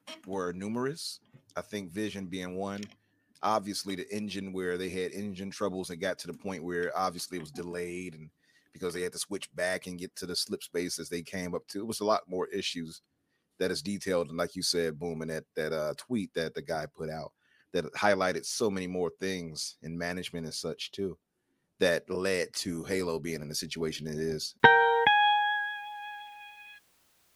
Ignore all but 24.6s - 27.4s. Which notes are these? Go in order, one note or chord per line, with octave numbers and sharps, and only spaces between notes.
A#4 G5
G#5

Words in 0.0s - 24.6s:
were numerous. I think Vision being one. Obviously, the engine where they had engine troubles and got to the point where obviously it was delayed and because they had to switch back and get to the slip space as they came up to. It was a lot more issues that is detailed and like you said, boom, and that that uh, tweet that the guy put out that highlighted so many more things in management and such too that led to Halo being in the situation it is.